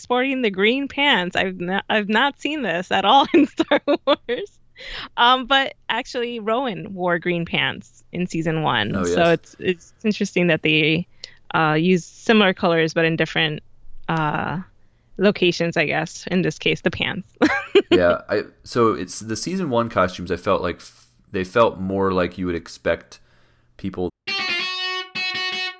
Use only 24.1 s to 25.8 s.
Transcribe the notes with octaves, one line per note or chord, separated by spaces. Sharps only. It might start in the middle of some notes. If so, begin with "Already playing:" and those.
G4
F#4
F4
F#4
F#4
F#4
F#4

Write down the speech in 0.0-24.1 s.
sporting the green pants. I've not, I've not seen this at all in Star Wars." Um, but actually, Rowan wore green pants in season one, oh, yes. so it's it's interesting that they uh, use similar colors but in different uh, locations, I guess. In this case, the pants. yeah, I so it's the season one costumes. I felt like f- they felt more like you would expect people